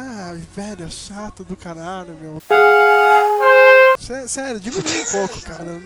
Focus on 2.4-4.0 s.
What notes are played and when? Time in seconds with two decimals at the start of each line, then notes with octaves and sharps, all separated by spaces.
2.51 G#4 F5 F#5 G#5
3.41 C5 G5 F6